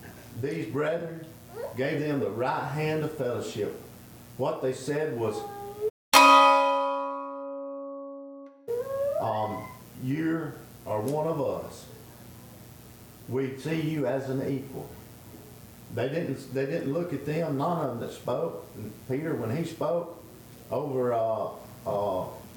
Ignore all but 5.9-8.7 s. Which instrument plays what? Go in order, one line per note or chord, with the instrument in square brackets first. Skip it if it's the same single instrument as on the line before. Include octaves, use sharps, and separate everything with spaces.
[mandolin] C#4 D#5 B5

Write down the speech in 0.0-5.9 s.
these brethren gave them the right hand of fellowship. What they said was,